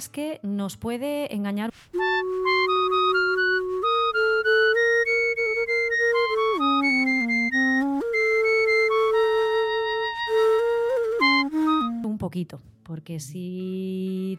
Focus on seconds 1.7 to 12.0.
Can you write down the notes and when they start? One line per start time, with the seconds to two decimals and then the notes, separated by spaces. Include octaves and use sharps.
1.94 F4
1.99 F#4 A5
2.45 C6
2.68 D#6
2.91 D#6
3.14 F6
3.37 F#6
3.83 A#4 D#6
4.14 A4 F6
4.44 A4 F#6
4.75 A#4 A#6
5.06 A#4 C#7
5.36 A#4 C#7
5.46 A4
5.55 A#4
5.67 A#4 C7
5.91 A#6
5.98 A#4
6.14 C6
6.29 A4
6.37 C#6
6.60 C#4 D#6
6.83 C#7
6.90 C4
7.06 C7
7.21 A#3
7.28 C7
7.52 C4 A#6
7.82 C#4
8.01 A#4
8.13 A4 C7
8.44 C#7
8.67 C7
8.90 C#6
9.13 A#5
10.28 A4
10.59 A#4
10.90 C5
10.97 A#4
11.05 A4
11.12 A#4
11.20 C#4 C6
11.51 D#4
11.67 D#6
11.81 A#3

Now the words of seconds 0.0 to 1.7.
es que nos puede engañar